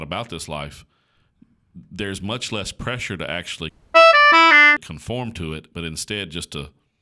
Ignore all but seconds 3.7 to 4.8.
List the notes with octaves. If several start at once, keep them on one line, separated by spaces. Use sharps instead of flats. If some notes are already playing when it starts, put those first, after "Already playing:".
E5
D5
E4
D4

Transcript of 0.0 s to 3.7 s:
about this life, there's much less pressure to actually